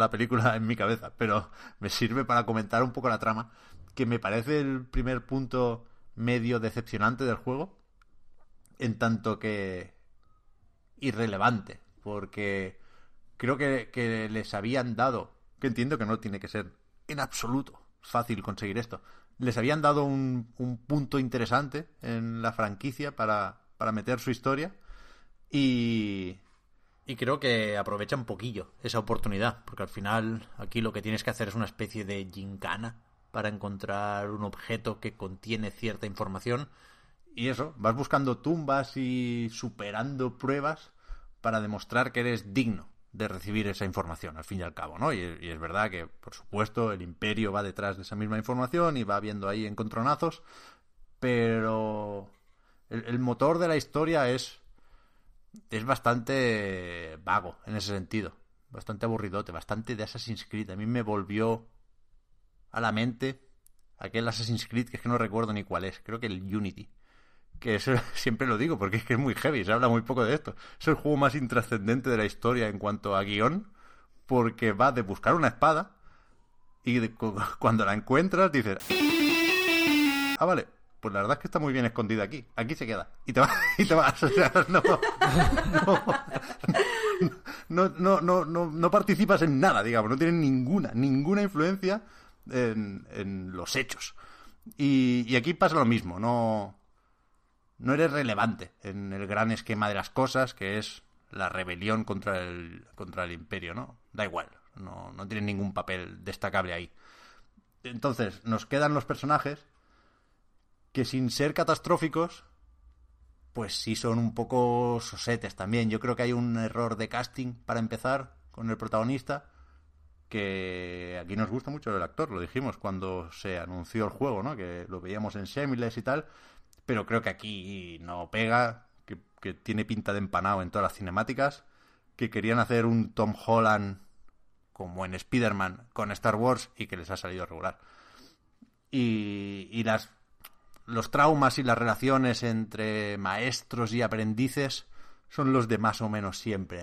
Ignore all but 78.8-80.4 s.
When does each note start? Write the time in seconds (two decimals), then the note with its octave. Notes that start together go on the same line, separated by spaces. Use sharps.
78.91 F#4
79.00 D4
79.10 E4
79.19 D4
79.29 E4
79.48 F#4
79.68 E4
79.87 D4
80.06 C#4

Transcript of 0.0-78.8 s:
la película en mi cabeza, pero me sirve para comentar un poco la trama, que me parece el primer punto medio decepcionante del juego, en tanto que irrelevante, porque creo que, que les habían dado, que entiendo que no tiene que ser en absoluto fácil conseguir esto, les habían dado un, un punto interesante en la franquicia para, para meter su historia y, y creo que aprovecha un poquillo esa oportunidad, porque al final aquí lo que tienes que hacer es una especie de gincana para encontrar un objeto que contiene cierta información y eso, vas buscando tumbas y superando pruebas para demostrar que eres digno de recibir esa información, al fin y al cabo, ¿no? Y, es verdad que, por supuesto, el imperio va detrás de esa misma información y va viendo ahí encontronazos, pero el motor de la historia es es bastante vago en ese sentido, bastante aburridote, bastante de Assassin's Creed. A mí me volvió a la mente aquel Assassin's Creed que es que no recuerdo ni cuál es, creo que el Unity, que eso siempre lo digo porque es que es muy heavy, se habla muy poco de esto. Es el juego más intrascendente de la historia en cuanto a guion, porque va de buscar una espada y de- cu- cuando la encuentras dices,